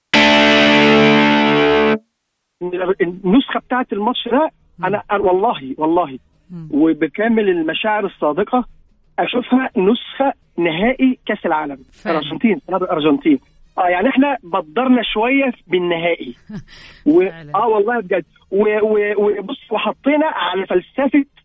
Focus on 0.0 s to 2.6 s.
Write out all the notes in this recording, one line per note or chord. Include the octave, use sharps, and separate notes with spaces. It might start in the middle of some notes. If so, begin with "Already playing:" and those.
A3 D4